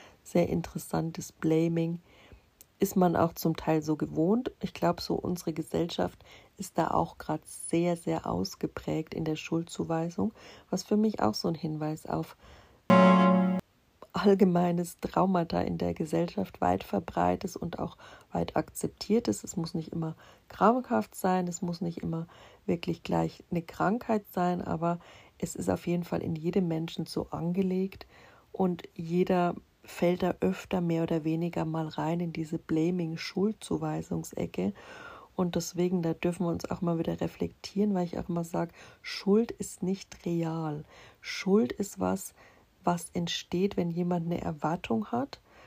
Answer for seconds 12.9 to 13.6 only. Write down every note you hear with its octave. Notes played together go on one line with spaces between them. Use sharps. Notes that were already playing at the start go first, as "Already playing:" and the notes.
Already playing: A#2 F#3 A3 C#4 F4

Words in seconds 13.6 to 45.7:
allgemeines Traumata in der Gesellschaft weit verbreitet und auch weit akzeptiert ist. Es muss nicht immer krankhaft sein, es muss nicht immer wirklich gleich eine Krankheit sein, aber es ist auf jeden Fall in jedem Menschen so angelegt und jeder fällt da öfter mehr oder weniger mal rein in diese Blaming-Schuldzuweisungsecke. Und deswegen, da dürfen wir uns auch mal wieder reflektieren, weil ich auch immer sage, Schuld ist nicht real. Schuld ist was, was entsteht, wenn jemand eine Erwartung hat